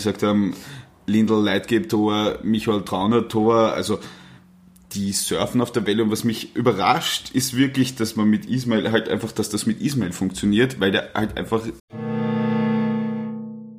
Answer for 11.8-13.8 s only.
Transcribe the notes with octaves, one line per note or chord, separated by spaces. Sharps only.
B2 D#3 A3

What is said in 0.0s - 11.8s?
gesagt haben, Lindl Leitgeb Tor, Michael Trauner Tor, also die surfen auf der Welle und was mich überrascht, ist wirklich, dass man mit Ismail halt einfach, dass das mit Ismail funktioniert, weil der halt einfach